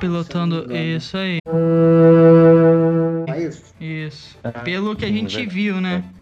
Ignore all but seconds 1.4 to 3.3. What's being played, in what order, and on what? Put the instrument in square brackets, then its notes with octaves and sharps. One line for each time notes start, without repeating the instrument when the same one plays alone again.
[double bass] E3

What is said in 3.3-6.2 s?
É isso? Isso. Ah, Pelo que a gente viu, né?